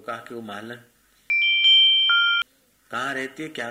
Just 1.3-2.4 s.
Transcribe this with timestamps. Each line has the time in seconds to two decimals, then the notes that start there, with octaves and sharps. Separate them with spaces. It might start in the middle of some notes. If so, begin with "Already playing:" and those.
Already playing: D7
1.42 G7
1.64 G7
1.87 G7
2.09 F6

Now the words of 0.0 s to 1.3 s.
कहा कि वो मालन